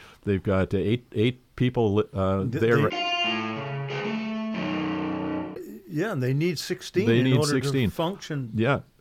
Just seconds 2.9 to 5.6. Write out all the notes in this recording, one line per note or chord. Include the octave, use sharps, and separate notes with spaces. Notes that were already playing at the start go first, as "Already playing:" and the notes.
F4 F5
A2
C#3
D2 G#4
A3
F#2 D#3